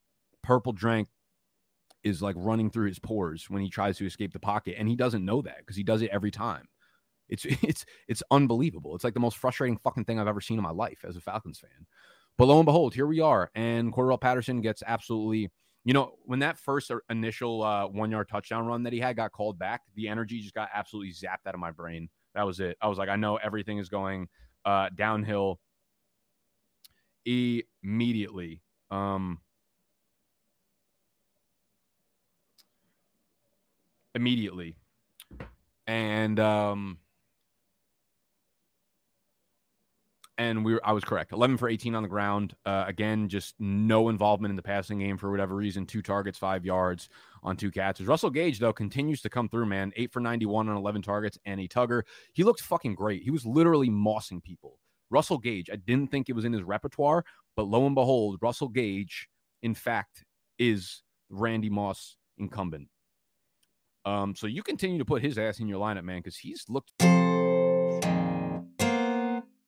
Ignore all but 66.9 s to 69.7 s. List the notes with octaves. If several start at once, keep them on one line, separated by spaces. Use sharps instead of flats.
C3 F3 A4 A#4 C5
F2 A#2 D#3 G#3
A#3 B3 C5